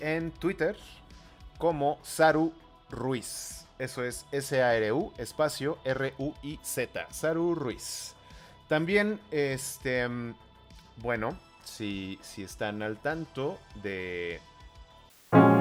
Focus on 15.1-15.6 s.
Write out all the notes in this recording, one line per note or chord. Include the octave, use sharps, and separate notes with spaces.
A#2 F3 G#3 C#4 F#4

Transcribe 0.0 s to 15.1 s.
en Twitter como Saru Ruiz. Eso es S-A-R-U, espacio R-U-I-Z. Saru Ruiz. También, este, bueno, si, están al tanto de,